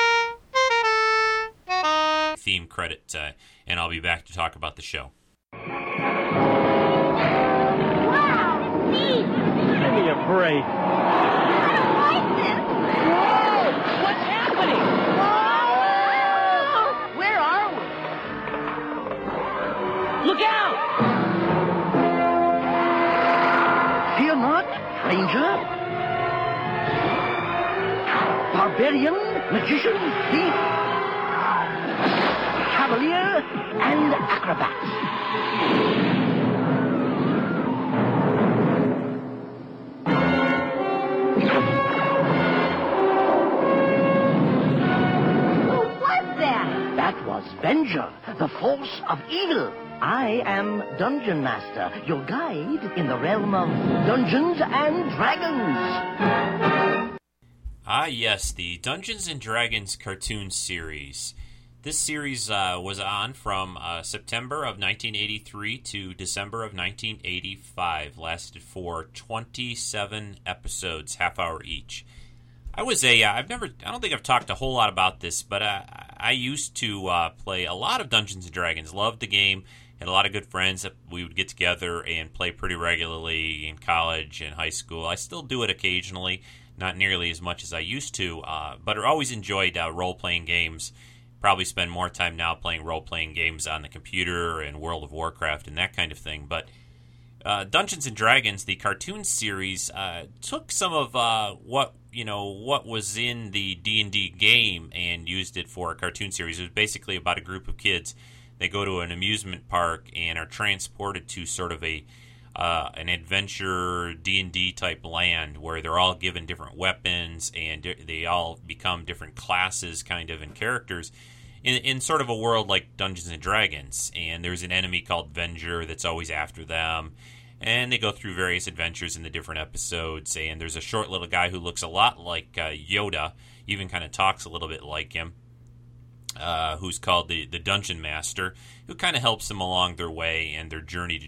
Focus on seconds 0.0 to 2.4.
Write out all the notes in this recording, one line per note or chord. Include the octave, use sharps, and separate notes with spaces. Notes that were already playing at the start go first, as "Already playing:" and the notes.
Already playing: A#4
C5
A#4
A4
F#4
D#4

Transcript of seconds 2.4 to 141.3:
theme credit, uh, and I'll be back to talk about the show. Wow, neat! Give me a break. Look out! Fear not, stranger. Barbarian, magician, thief, cavalier, and acrobat. Who was that? That was Venger, the force of evil. I am Dungeon Master, your guide in the realm of Dungeons and Dragons. Ah, yes, the Dungeons and Dragons cartoon series. This series uh, was on from uh, September of 1983 to December of 1985. Lasted for 27 episodes, half hour each. I was a. Uh, I've never. I don't think I've talked a whole lot about this, but uh, I used to uh, play a lot of Dungeons and Dragons. Loved the game. Had a lot of good friends that we would get together and play pretty regularly in college and high school. I still do it occasionally, not nearly as much as I used to, uh, but I always enjoyed uh, role playing games. Probably spend more time now playing role playing games on the computer and World of Warcraft and that kind of thing. But uh, Dungeons and Dragons, the cartoon series, uh, took some of uh, what you know what was in the D and D game and used it for a cartoon series. It was basically about a group of kids. They go to an amusement park and are transported to sort of a uh, an adventure D and D type land where they're all given different weapons and they all become different classes, kind of, and characters in, in sort of a world like Dungeons and Dragons. And there's an enemy called Venger that's always after them. And they go through various adventures in the different episodes. And there's a short little guy who looks a lot like uh, Yoda, even kind of talks a little bit like him, uh, who's called the, the Dungeon Master, who kind of helps them along their way and their journey to